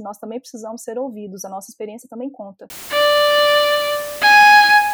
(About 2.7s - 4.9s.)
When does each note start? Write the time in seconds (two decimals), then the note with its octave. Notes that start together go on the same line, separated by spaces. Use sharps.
2.92 D5
4.22 G#5